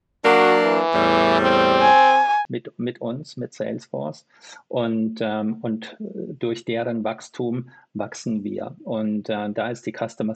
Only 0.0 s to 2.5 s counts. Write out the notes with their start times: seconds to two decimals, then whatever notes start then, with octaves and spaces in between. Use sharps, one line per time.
0.25 F#3 A#3 D4 F#4
0.63 E3
0.94 E2 A2 G3
1.42 C4
1.82 G#5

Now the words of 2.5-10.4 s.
mit, mit uns, mit Salesforce. Und, ähm, und durch deren Wachstum wachsen wir. Und äh, da ist die Customer